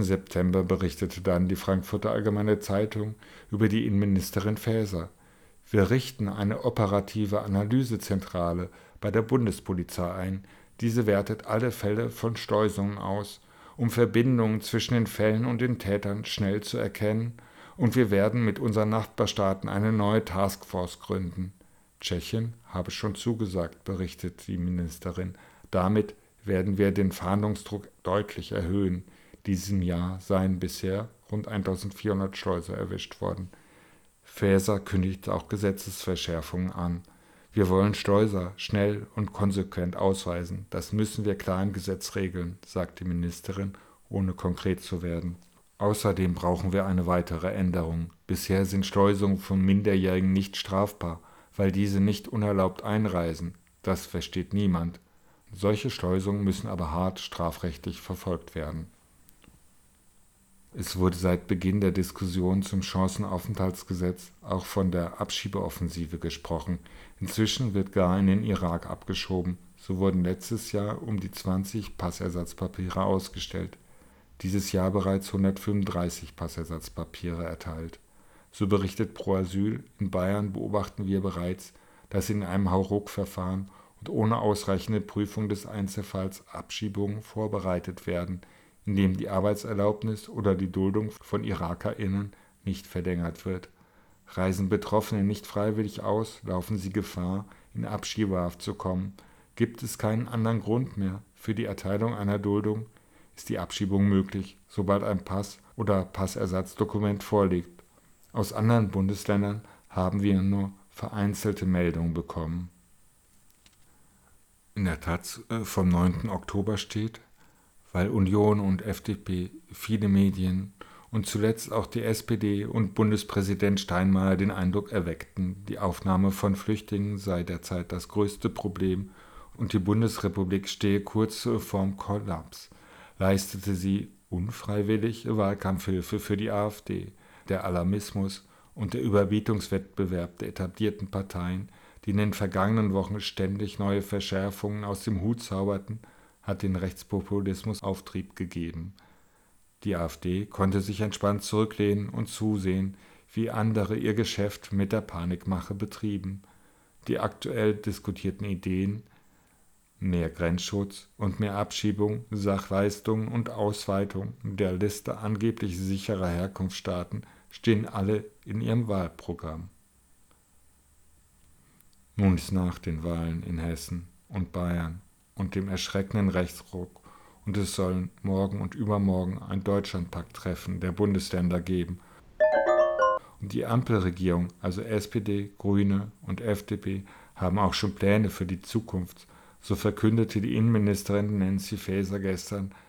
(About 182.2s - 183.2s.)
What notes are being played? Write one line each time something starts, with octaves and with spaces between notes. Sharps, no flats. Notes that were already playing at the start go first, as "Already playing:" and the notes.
D#5 A5
D#4 C#5 D5 F#5
F4 D#5 F#5 D6 D#6
D#5 B5 C#6
C5 C6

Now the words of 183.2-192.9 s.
Und die Ampelregierung, also SPD, Grüne und FDP, haben auch schon Pläne für die Zukunft. So verkündete die Innenministerin Nancy Faeser gestern,